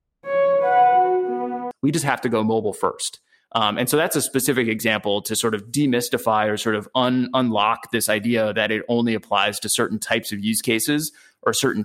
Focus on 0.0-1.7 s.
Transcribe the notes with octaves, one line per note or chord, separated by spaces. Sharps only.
C#5
B4 F#5
F#4
B3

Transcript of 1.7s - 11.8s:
We just have to go mobile first. Um, and so that's a specific example to sort of demystify or sort of un- unlock this idea that it only applies to certain types of use cases or certain